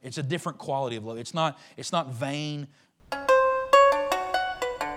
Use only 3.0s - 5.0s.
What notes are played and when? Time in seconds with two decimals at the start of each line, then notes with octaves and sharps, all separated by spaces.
3.12 C#4
3.29 C5
3.73 C#5
3.92 D4
4.12 F#4
4.34 F#5
4.62 B4
4.81 D3